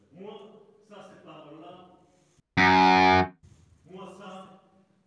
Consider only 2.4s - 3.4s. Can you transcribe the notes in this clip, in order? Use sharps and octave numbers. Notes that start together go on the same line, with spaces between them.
F#2